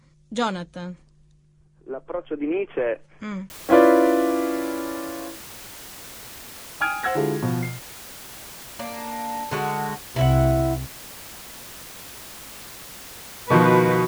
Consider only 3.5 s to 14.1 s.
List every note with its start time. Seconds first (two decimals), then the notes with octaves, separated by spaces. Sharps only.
3.69 C#4 E4 F4 B4 D5
6.80 G5 G#5 D#6 F6 G#6 D7
7.03 C5 F#5 E6 G#6 A#6
7.15 D3 G#3 E4 F4 G4 A4
7.42 B2 F3
7.63 C7
8.79 A#3 D4
9.51 D3 G#3 F#4
10.16 C2 C3 E4 E5 F#5
13.50 B2 D#3 F3 F#4 B4